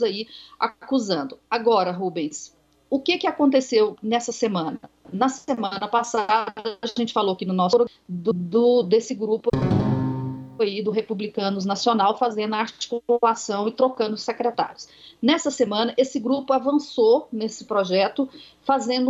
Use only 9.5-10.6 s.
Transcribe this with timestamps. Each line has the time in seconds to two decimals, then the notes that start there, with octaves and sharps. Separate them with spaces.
9.53 C3
9.62 F#3
9.71 G#2
9.79 C3